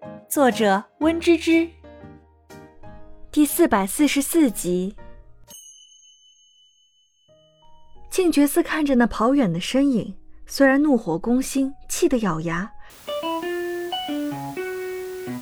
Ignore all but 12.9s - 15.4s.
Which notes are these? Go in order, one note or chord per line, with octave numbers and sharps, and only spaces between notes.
D5
E4
F4
F#5
D4
C#3
F#4
B2